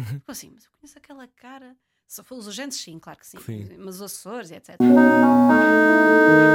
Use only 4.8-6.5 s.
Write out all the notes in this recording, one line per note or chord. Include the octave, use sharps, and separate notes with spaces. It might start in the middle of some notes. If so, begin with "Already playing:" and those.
Already playing: B2 F#4
C#4
D#4
B2
C#4
B2
A3 D#4
A3
E4
A3
D#3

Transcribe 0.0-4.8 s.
Ficam assim, mas eu conheço aquela cara. Só os agentes, sim, claro que sim. Sim. Mas os assessores e etc.